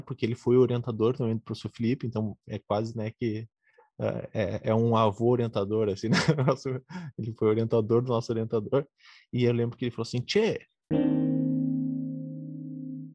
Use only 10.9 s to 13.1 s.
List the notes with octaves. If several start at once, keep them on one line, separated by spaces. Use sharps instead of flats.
D#3 A#3 C4 D4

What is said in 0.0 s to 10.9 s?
Porque ele foi orientador também do professor Felipe, então é quase, né, que uh, é, é, um avô orientador, assim, né? ele foi orientador do nosso orientador. E eu lembro que ele falou assim, Tchê,